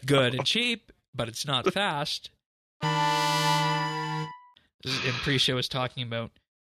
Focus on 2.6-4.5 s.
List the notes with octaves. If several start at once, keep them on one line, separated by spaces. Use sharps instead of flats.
D#3 D4 A5 B5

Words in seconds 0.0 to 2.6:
good and cheap, but it's not fast.